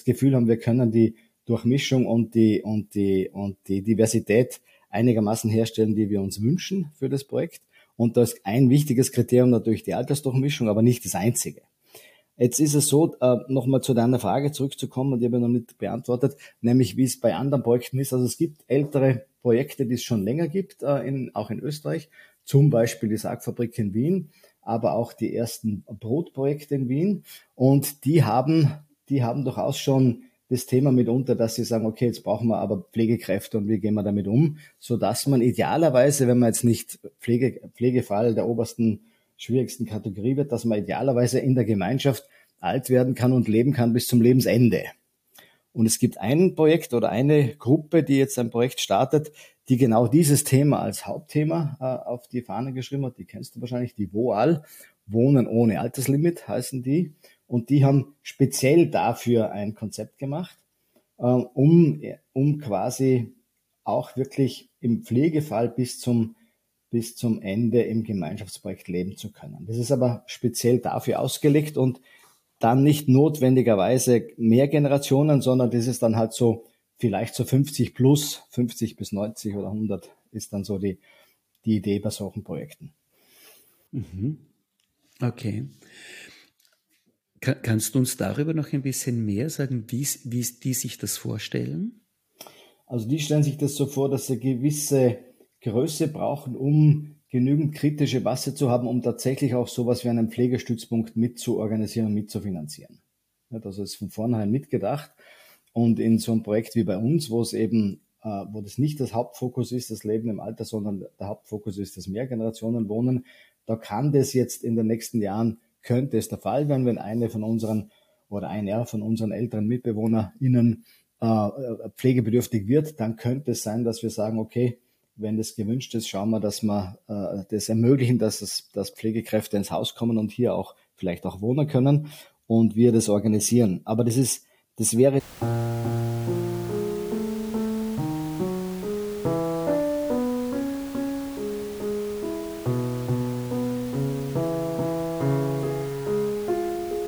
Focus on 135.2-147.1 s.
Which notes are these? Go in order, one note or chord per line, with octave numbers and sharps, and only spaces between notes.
A#2
A#2
F3
G#3
A3
A3
D#3
F#3
G#3
E3
D4
B3
C#4
C#4
G#3
G#3
E4
B2
B2
B3
C#3
E3
E3
C#3
G#4
G#3
F4
G#4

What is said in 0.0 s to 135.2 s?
Gefühl haben, wir können die Durchmischung und die, und die, und die Diversität einigermaßen herstellen, die wir uns wünschen für das Projekt. Und da ist ein wichtiges Kriterium natürlich die Altersdurchmischung, aber nicht das einzige. Jetzt ist es so, äh, nochmal zu deiner Frage zurückzukommen, die habe ich noch nicht beantwortet, nämlich wie es bei anderen Projekten ist. Also es gibt ältere Projekte, die es schon länger gibt, äh, auch in Österreich, zum Beispiel die Sargfabrik in Wien, aber auch die ersten Brotprojekte in Wien. Und die haben, die haben durchaus schon das Thema mitunter, dass sie sagen, okay, jetzt brauchen wir aber Pflegekräfte und wie gehen wir damit um, so dass man idealerweise, wenn man jetzt nicht Pflege, Pflegefall der obersten schwierigsten Kategorie wird, dass man idealerweise in der Gemeinschaft alt werden kann und leben kann bis zum Lebensende. Und es gibt ein Projekt oder eine Gruppe, die jetzt ein Projekt startet, die genau dieses Thema als Hauptthema äh, auf die Fahne geschrieben hat. Die kennst du wahrscheinlich, die WOAL, Wohnen ohne Alterslimit heißen die. Und die haben speziell dafür ein Konzept gemacht, äh, um, um quasi auch wirklich im Pflegefall bis zum bis zum Ende im Gemeinschaftsprojekt leben zu können. Das ist aber speziell dafür ausgelegt und dann nicht notwendigerweise mehr Generationen, sondern das ist dann halt so vielleicht so 50 plus, 50 bis 90 oder 100 ist dann so die, die Idee bei solchen Projekten. Mhm. Okay. kannst du uns darüber noch ein bisschen mehr sagen, wie, wie die sich das vorstellen? Also die stellen sich das so vor, dass sie gewisse Größe brauchen, um genügend kritische Masse zu haben, um tatsächlich auch sowas wie einen Pflegestützpunkt mit zu organisieren und mit zu finanzieren. Also ist von vornherein mitgedacht. Und in so einem Projekt wie bei uns, wo es eben, äh, wo das nicht das Hauptfokus ist, das Leben im Alter, sondern der Hauptfokus ist das Mehrgenerationenwohnen, da kann das jetzt in den nächsten Jahren, könnte es der Fall werden, wenn eine von unseren oder einer von unseren älteren MitbewohnerInnen äh, pflegebedürftig wird, dann könnte es sein, dass wir sagen, okay, wenn das gewünscht ist, schauen wir, dass wir äh, das ermöglichen, dass, es, dass Pflegekräfte ins Haus kommen und hier auch vielleicht auch wohnen können und wir das organisieren. Aber das ist, das wäre